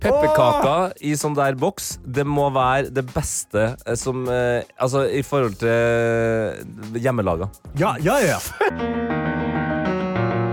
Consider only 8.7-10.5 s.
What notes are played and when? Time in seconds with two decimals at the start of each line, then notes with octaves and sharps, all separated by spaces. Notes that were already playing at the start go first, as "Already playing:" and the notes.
Already playing: E2
8.79 A#3
8.94 A#3
9.10 D#3
9.25 E2
9.40 A#3
9.55 D#3
9.70 D#4
9.85 F#3
10.00 F#3
10.15 A#2
10.31 A#2